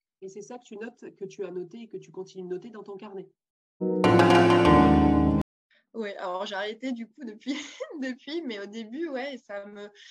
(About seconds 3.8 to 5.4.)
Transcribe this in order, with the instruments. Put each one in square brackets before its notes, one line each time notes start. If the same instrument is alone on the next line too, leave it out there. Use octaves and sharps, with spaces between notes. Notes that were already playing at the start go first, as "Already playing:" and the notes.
Already playing: [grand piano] F#3 B3 D#4 F#4 A#4
[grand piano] A2 F3 A3 C4 F4 [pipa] D3
[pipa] C#3
D3
C#3
D3
[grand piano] D#2 D#3 G#3 C#4 [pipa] D3
[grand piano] G#3 C4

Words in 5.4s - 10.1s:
Oui, alors j'ai arrêté du coup depuis, depuis, mais au début, ouais, ça me.